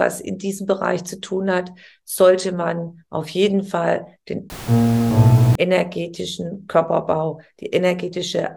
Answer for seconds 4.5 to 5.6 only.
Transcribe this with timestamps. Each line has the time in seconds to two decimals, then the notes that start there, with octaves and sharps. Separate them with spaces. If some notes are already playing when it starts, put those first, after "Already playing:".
4.66 A#2
5.09 B1 A2